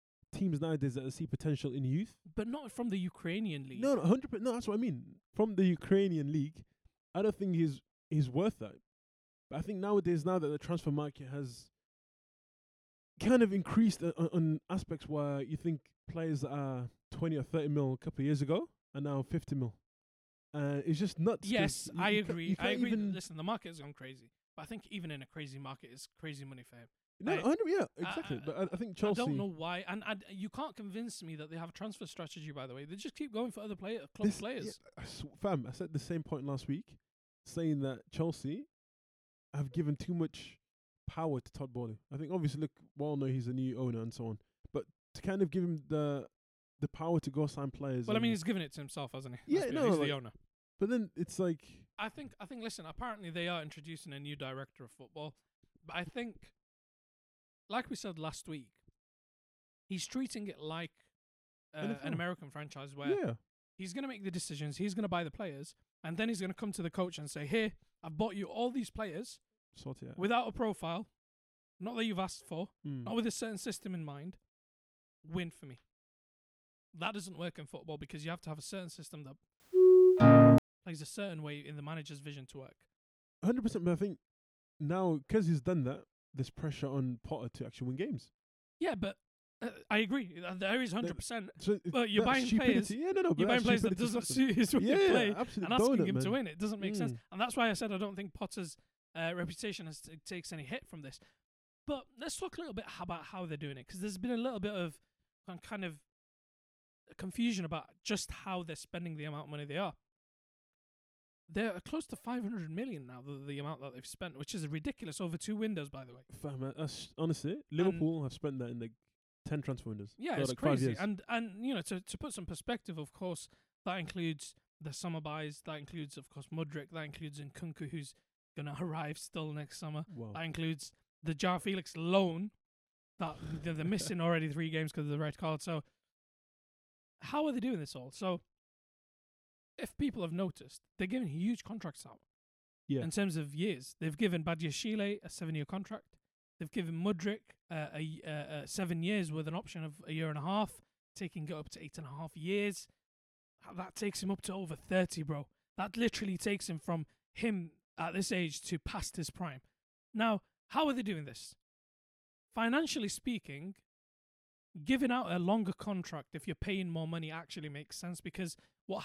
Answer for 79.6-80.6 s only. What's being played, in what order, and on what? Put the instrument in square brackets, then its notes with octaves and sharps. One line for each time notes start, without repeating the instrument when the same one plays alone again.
[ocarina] F#4
[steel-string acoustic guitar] A#2 D3 [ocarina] C#4 [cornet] D#5